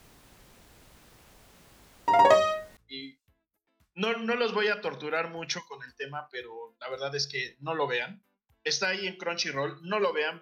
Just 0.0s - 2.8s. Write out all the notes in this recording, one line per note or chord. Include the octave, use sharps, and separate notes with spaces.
A#5
F5
A#5
C#5
D#5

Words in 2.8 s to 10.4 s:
Y no, no los voy a torturar mucho con el tema, pero la verdad es que no lo vean. Está ahí en Crunchyroll, no lo vean.